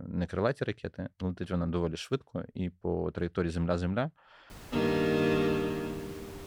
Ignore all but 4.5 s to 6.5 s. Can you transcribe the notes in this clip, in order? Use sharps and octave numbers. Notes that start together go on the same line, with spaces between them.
G2 D#3 A#3